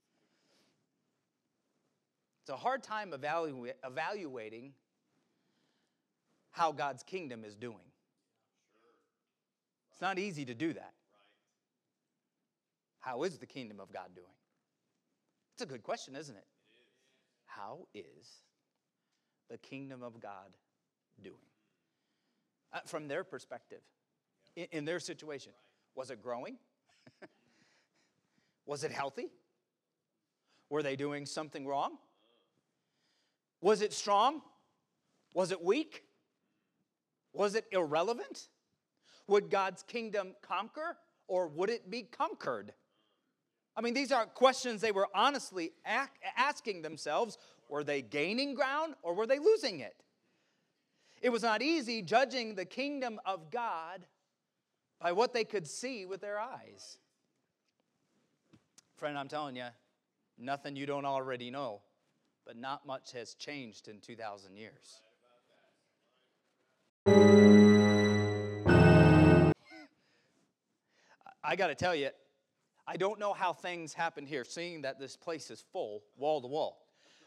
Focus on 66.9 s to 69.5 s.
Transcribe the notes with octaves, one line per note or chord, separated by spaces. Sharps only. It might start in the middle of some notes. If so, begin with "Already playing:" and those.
G#2 G3 G#4 B6
D#1 F2 D#4 F#6 E7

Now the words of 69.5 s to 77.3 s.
I got to tell you, I don't know how things happen here, seeing that this place is full, wall to wall.